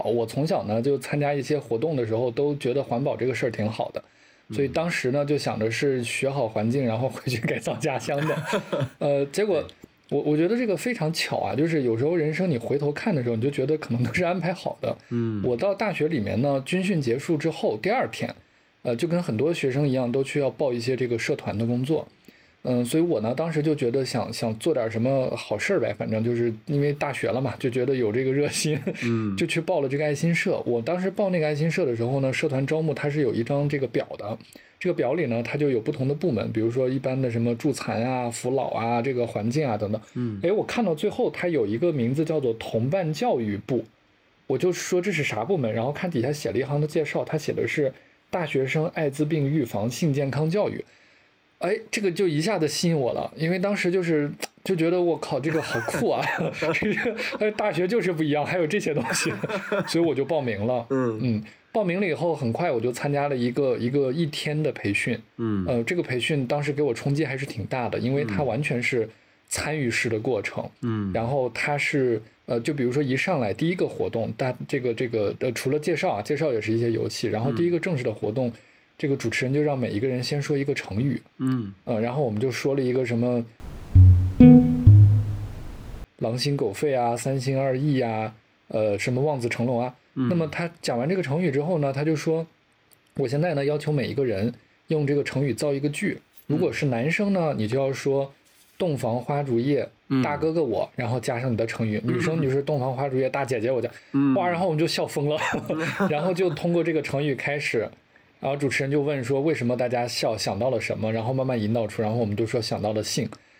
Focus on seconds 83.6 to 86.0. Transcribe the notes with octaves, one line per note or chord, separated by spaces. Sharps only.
F#2
D#3 B3
G#2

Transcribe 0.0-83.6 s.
我从小呢就参加一些活动的时候，都觉得环保这个事儿挺好的，所以当时呢就想着是学好环境，然后回去改造家乡的。呃，结果我我觉得这个非常巧啊，就是有时候人生你回头看的时候，你就觉得可能都是安排好的。嗯，我到大学里面呢，军训结束之后第二天。呃，就跟很多学生一样，都去要报一些这个社团的工作，嗯，所以我呢，当时就觉得想想做点什么好事儿呗，反正就是因为大学了嘛，就觉得有这个热心，嗯， 就去报了这个爱心社。我当时报那个爱心社的时候呢，社团招募它是有一张这个表的，这个表里呢，它就有不同的部门，比如说一般的什么助残啊、扶老啊、这个环境啊等等，嗯，哎，我看到最后它有一个名字叫做同伴教育部，我就说这是啥部门，然后看底下写了一行的介绍，它写的是。大学生艾滋病预防性健康教育，哎，这个就一下子吸引我了，因为当时就是就觉得我靠，这个好酷啊！这个 大学就是不一样，还有这些东西，所以我就报名了。嗯嗯，报名了以后，很快我就参加了一个一个一天的培训。嗯呃，这个培训当时给我冲击还是挺大的，因为它完全是参与式的过程。嗯然后它是呃，就比如说一上来第一个活动，大这个这个呃，除了介绍啊，介绍也是一些游戏。然后第一个正式的活动，这个主持人就让每一个人先说一个成语，嗯呃，然后我们就说了一个什么